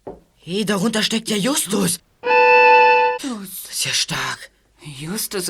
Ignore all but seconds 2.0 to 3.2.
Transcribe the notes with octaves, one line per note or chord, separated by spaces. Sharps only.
B4 A5